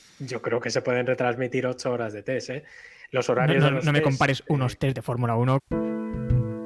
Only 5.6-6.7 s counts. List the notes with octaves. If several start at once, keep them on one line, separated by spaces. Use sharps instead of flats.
D3 A3 E4 B4
C3
B2
A2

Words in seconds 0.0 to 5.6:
yo creo que se pueden retransmitir 8 horas de test. ¿eh? Los horarios no- de los no me test, compares eh, unos test de Fórmula 1